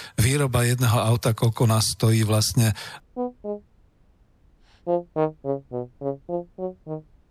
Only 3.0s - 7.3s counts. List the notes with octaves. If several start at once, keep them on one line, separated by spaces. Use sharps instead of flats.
B3
G#3
F3
D#3
C#3
B2
C#3
F3
F#3
D#3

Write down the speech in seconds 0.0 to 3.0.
výroba jedného auta, koľko nás stojí vlastne